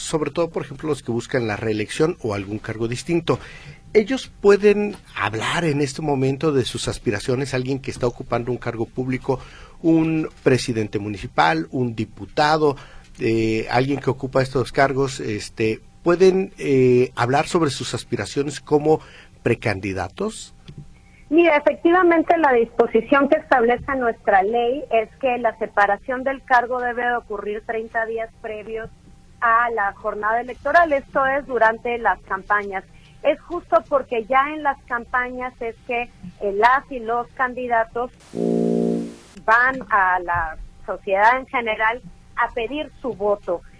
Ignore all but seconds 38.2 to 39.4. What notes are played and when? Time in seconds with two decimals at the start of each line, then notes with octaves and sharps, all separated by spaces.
38.35 A#1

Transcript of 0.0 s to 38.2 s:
sobre todo, por ejemplo, los que buscan la reelección o algún cargo distinto. Ellos pueden hablar en este momento de sus aspiraciones, alguien que está ocupando un cargo público, un presidente municipal, un diputado, eh, alguien que ocupa estos cargos, este, pueden hablar sobre sus aspiraciones como precandidatos. Mira, efectivamente la disposición que establece nuestra ley es que la separación del cargo debe de ocurrir 30 días previos a la jornada electoral, esto es durante las campañas. es justo porque ya en las campañas es que las y los candidatos